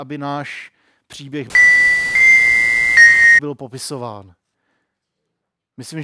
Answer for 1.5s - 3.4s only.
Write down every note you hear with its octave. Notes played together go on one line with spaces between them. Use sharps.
B6
C7
A#6